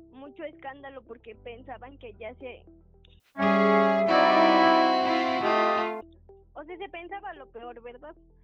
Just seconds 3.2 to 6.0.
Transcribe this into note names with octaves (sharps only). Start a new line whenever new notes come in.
G3 C#4 G#4 E5
G3 C4 D#4 E4 F#4 D5
E4 F4
A3 F4 G4 D#5